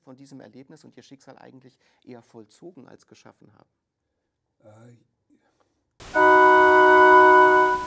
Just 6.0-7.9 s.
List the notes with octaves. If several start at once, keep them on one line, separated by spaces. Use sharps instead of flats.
D#4 F#4 F#5 B5